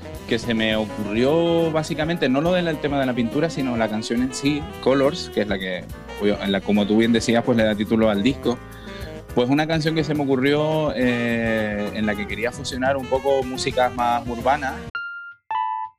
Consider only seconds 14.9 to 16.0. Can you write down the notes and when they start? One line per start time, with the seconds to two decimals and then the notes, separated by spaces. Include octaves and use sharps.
14.95 F6
15.51 A5 B5